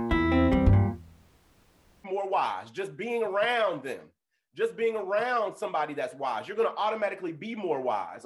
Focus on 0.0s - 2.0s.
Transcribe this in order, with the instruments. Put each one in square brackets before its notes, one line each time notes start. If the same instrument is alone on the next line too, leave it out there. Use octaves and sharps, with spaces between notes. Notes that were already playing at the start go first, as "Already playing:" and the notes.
Already playing: [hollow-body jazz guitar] A#2
[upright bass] E2 [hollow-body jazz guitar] E4
[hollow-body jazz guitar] C4
[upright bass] E2 [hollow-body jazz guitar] G3
[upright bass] G2
[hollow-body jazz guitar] A#2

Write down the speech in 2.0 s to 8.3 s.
more wise. Just being around them, just being around somebody that's wise, you're going to automatically be more wise.